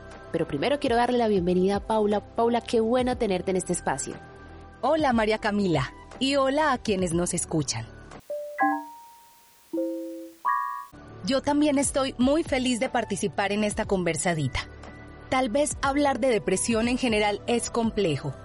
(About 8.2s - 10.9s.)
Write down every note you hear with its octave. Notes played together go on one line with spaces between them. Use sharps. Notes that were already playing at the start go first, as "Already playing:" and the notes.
D5
D4 E5 G5 C6 G#6 B6
A#5
E4 C5
B5 C#6 D6 G#6 A#6